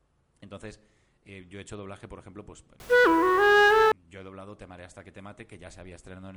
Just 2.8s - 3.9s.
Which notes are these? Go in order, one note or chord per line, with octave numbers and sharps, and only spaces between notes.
B4
E4
F#4
G#4
A4